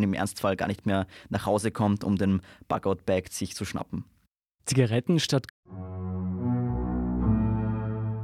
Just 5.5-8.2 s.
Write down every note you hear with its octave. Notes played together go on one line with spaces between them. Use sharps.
F#2
B2
B1
A2